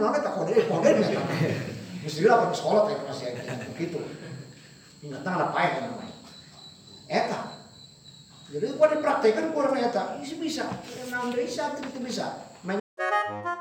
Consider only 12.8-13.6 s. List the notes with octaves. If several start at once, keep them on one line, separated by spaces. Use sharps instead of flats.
F#4 C#5 D#5
G#4 D#5
G#2
F4